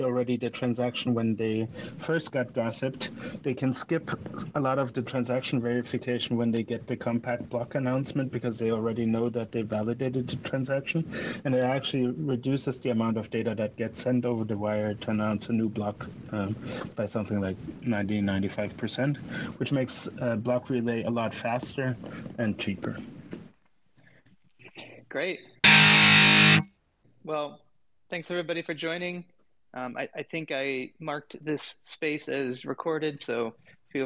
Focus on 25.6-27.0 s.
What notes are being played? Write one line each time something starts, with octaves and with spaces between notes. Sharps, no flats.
G#2 D#3